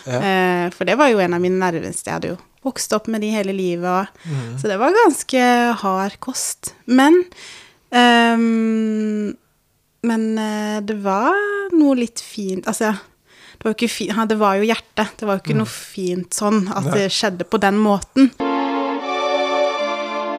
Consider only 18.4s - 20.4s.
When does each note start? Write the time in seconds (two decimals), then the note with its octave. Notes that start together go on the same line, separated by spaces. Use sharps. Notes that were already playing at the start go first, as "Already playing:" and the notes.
Already playing: A#3 C#4 F4 A4
19.02 C#4 F#4 A4 D5 D6
19.82 A3 D4 F4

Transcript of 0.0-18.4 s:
Ja. Uh, for det var jo en av mine nærmeste. Jeg hadde jo vokst opp med de hele livet, og, Mm. så det var ganske hard kost. Men ehm, Men eh, det var noe litt fint Altså, det var jo fint Det var jo hjertet. Det var jo ikke noe fint sånn at Mm. Nei. det skjedde på den måten.